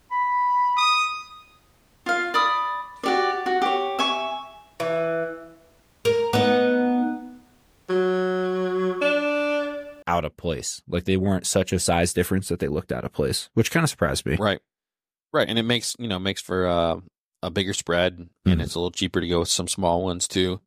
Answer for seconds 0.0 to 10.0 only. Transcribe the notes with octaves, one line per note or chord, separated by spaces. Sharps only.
B5
D#6
F4 F5
D5 B5 D#6
F#4 G4 D5
F#4
G4 C#5
E5 G#5 C#6
E3
A#4
B3 D#4
F#3
D4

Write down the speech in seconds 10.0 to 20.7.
out of place. Like they weren't such a size difference that they looked out of place, which kind of surprised me. right, right, and it makes you know makes for uh, a bigger spread, and Mhm. it's a little cheaper to go with some small ones too.